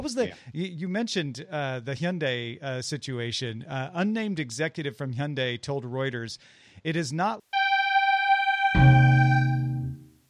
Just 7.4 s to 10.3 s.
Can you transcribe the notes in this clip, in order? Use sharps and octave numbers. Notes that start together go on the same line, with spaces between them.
G5
D#2 C3